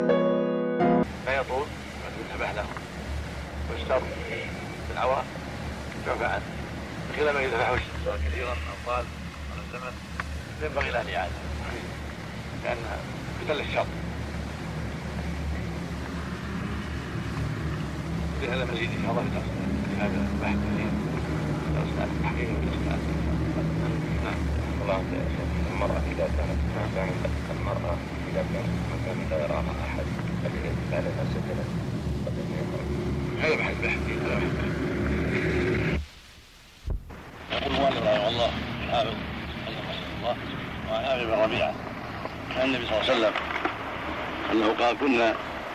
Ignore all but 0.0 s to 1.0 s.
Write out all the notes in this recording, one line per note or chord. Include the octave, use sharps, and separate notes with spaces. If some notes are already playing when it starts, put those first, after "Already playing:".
Already playing: F3 G#3 B3 B4
C#5
F3 G#3 B3 F5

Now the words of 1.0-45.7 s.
لا يطول ينتبه له. ويستر بالعوام يعفى عنه. بخلاف ما إذا فحش كثيرا طال على الزمن ينبغي له الاعاده لأن مثل الشر. لهذا مزيد إن شاء الله في هذا البحث في درس التحقيق والاسناد نعم الله المرأة إذا كانت مكان المرأة إذا كانت مكان لا يراها أحد. سجنة قبل أن يخرج؟ هذا بحث بحث. هذا بحث يقول رحمه الله حافظ وعن ابي بن ربيعة. عن النبي صلى الله عليه وسلم أنه قال كنا